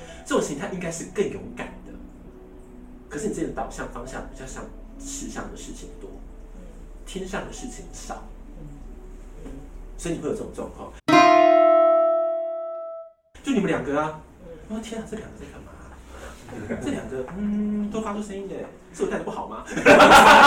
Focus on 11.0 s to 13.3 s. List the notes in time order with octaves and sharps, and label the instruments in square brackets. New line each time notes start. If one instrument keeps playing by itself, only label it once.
[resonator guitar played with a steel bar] D#4 F4 [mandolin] E5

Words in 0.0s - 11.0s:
这种形态应该是更勇敢的。可是你自己的导向方向比较像实相的事情多。天上的事情少，所以你会有这种状况。